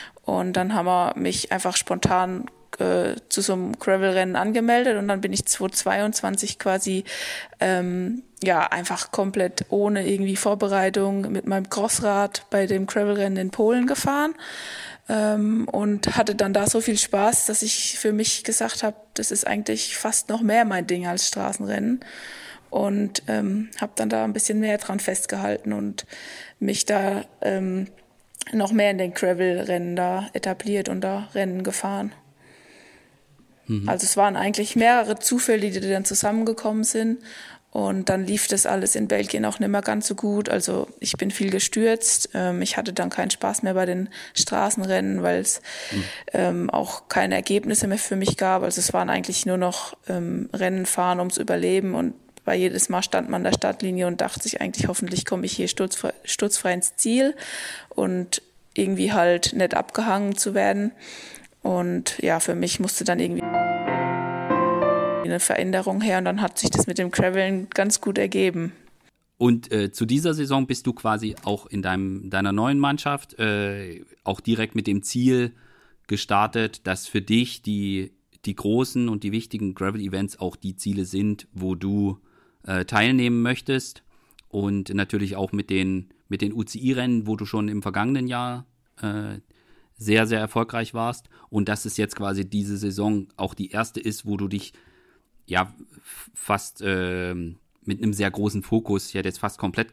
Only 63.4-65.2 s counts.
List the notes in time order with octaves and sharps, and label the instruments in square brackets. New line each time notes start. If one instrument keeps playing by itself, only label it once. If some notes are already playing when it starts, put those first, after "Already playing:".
Already playing: [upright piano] A2 F3 F5
F5
C3 F3
A2 F3 C5
D5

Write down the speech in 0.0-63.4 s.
und dann haben wir mich einfach spontan äh, zu so einem Gravel-Rennen angemeldet und dann bin ich 2022 quasi ähm, ja einfach komplett ohne irgendwie Vorbereitung mit meinem Crossrad bei dem Gravel-Rennen in Polen gefahren ähm, und hatte dann da so viel Spaß, dass ich für mich gesagt habe, das ist eigentlich fast noch mehr mein Ding als Straßenrennen und ähm, habe dann da ein bisschen mehr dran festgehalten und mich da ähm, noch mehr in den Gravel-Rennen da etabliert und da Rennen gefahren. Mhm. Also es waren eigentlich mehrere Zufälle, die dann zusammengekommen sind. Und dann lief das alles in Belgien auch nicht mehr ganz so gut. Also ich bin viel gestürzt. Ähm, ich hatte dann keinen Spaß mehr bei den Straßenrennen, weil es mhm. ähm, auch keine Ergebnisse mehr für mich gab. Also es waren eigentlich nur noch ähm, Rennen fahren ums Überleben und weil jedes Mal stand man an der Stadtlinie und dachte sich eigentlich, hoffentlich komme ich hier sturzfrei, sturzfrei ins Ziel und irgendwie halt nicht abgehangen zu werden. Und ja, für mich musste dann irgendwie